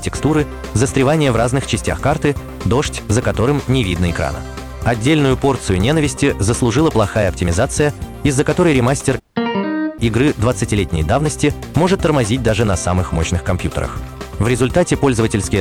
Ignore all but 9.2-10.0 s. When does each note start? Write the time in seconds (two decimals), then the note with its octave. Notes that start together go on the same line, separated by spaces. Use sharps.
9.37 A#3
9.46 A#4
9.55 G3
9.63 D#4